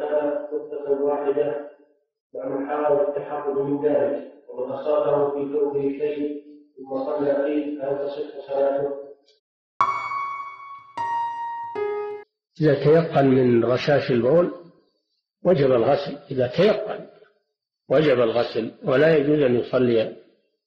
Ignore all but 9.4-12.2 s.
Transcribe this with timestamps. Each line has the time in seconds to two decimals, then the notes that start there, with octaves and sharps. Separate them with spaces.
9.81 C#6
10.97 A#5
11.75 G#4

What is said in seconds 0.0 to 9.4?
كان نقطة واحدة مع محاولة التحقق من ذلك ومن أصابه في ثوبه شيء ثم صلى فيه هل تصح صلاته؟